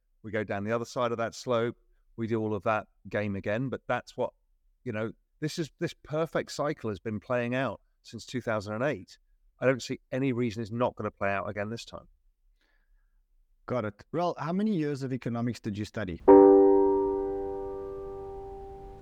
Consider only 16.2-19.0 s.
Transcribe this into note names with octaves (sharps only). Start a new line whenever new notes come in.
D4 G4 B4 A#5